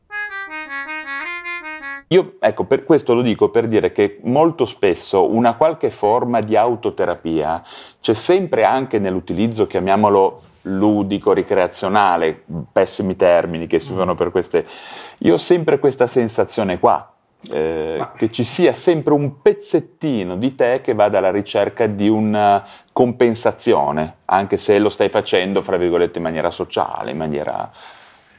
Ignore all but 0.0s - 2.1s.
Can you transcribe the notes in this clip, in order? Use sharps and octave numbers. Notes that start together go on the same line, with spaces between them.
G#4
G4
D#4
C#4
D#4
C#4
D#4
F4
F4
D#4
C#4